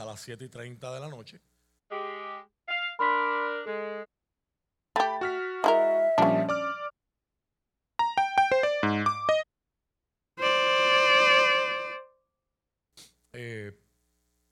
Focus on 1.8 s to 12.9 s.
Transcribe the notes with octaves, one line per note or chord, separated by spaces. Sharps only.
G#3 G4
F5
D4 A#4 B5 C6 B6
G#3 A4 D#6
A3 G4 G5 B5 A6
F#4 F6 B6
G#3 E4 A#4 E5
A#2 F3 G3 C#4 D4
D5 D6 F6
A#5
G5
G5
C5
D5
G#2
D6
D#5
C5 D5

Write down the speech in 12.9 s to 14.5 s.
Eh,